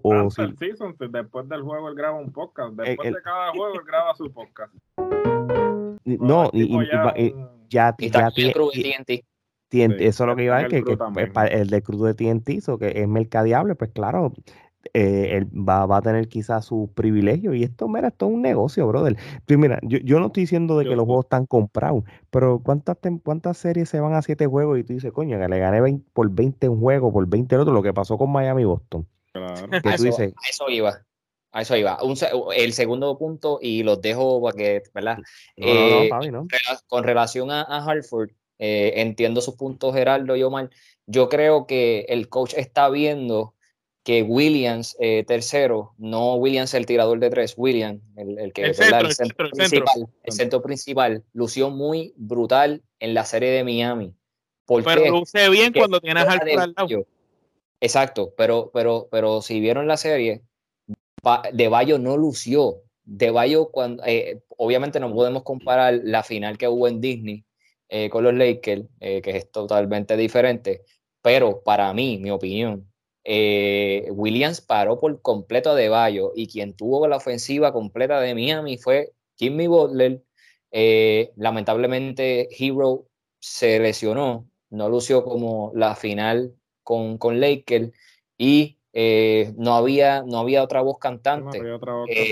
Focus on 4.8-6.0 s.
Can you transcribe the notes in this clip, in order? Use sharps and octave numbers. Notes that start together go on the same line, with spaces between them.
F#4
G#4
B2 A#4
B4
G#3 A#4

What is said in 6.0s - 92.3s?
No, y, ya, ya, TNT. Eso es lo que iba a decir, que, el de crudo de TNT, eso que es mercadeable, pues claro, eh, él va, va, a tener quizás sus privilegios. Y esto, mira, esto es un negocio, brother. Pues mira, yo, yo no estoy diciendo de que los juegos están comprados, pero ¿cuántas, cuántas series se van a siete juegos? Y tú dices, coño, que le gané por 20 un juego, por 20 el otro, lo que pasó con Miami y Boston. a, eso, iba. A eso iba. el segundo punto, y los dejo para que, ¿verdad? Eh, con relación a, Hartford, eh, entiendo sus puntos, Gerardo y Omar. Yo creo que el coach está viendo que Williams eh, tercero, no Williams el tirador de tres, Williams, el, que el centro, el centro, principal, el centro principal, lució muy brutal en la serie de Miami. pero luce bien cuando tienes al lado. Exacto, pero, pero, pero si vieron la serie, De Bayo no lució. De Bayo, cuando, eh, obviamente no podemos comparar la final que hubo en Disney eh, con los Lakers, que es totalmente diferente, pero para mí, mi opinión, eh, Williams paró por completo de Bayo y quien tuvo la ofensiva completa de Miami fue Jimmy Butler. Eh, lamentablemente, Hero se lesionó, no lució como la final con, con Lakers y eh, no, había, no había otra voz cantante.